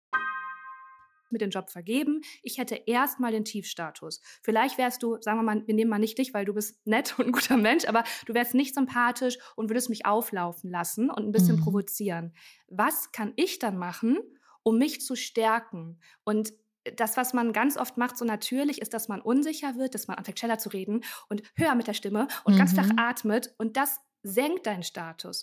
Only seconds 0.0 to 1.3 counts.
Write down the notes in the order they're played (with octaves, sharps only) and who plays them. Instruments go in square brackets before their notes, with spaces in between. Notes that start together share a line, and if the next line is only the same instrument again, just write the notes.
[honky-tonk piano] C6 D#6 G6 A#6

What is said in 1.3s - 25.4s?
mir den Job vergeben. Ich hätte erstmal den Tiefstatus. Vielleicht wärst du, sagen wir mal, wir nehmen mal nicht dich, weil du bist nett und ein guter Mensch, aber du wärst nicht sympathisch und würdest mich auflaufen lassen und ein bisschen mhm. provozieren. Was kann ich dann machen? Um mich zu stärken. Und das, was man ganz oft macht, so natürlich, ist, dass man unsicher wird, dass man anfängt schneller zu reden und höher mit der Stimme und mhm. ganz flach atmet. Und das senkt deinen Status.